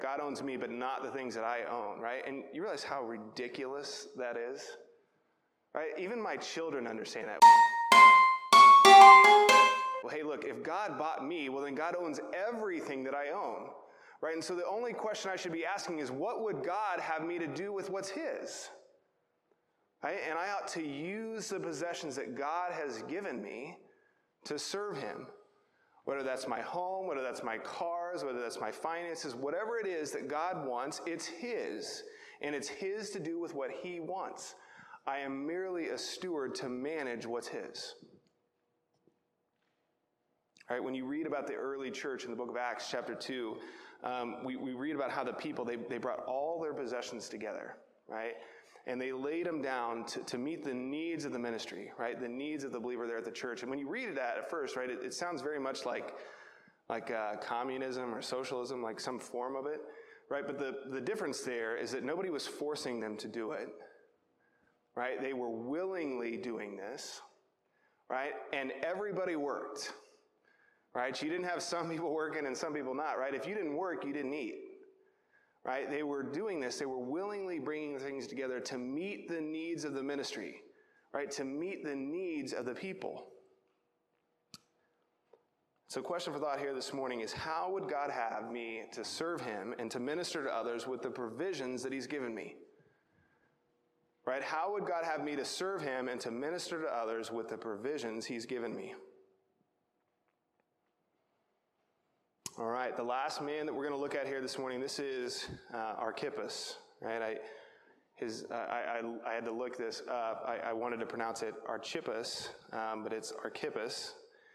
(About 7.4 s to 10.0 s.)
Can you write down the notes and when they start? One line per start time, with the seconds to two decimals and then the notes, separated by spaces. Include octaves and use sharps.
7.42 A#5
7.92 C6
8.53 C#6
8.85 G4
9.01 C6
9.24 G#4
9.49 C5